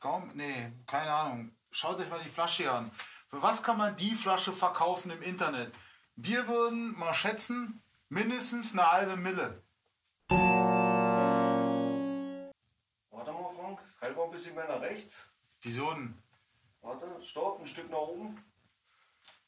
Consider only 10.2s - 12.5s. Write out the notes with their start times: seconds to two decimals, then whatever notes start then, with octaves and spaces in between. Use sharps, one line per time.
10.31 A#2 F#3 A5
11.16 C#4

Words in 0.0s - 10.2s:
Gaum, nee, keine Ahnung. Schaut euch mal die Flasche an. Für was kann man die Flasche verkaufen im Internet? Wir würden mal schätzen, mindestens eine halbe Mille.